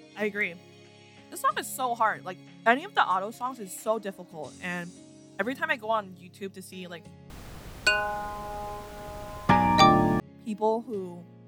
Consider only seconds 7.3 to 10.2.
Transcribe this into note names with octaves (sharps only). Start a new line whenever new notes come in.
G#3 F#6 D#7 F7
B1 G#2 B2 D5 G#5 A#5
D3 A3 F4 D#5 G5 D6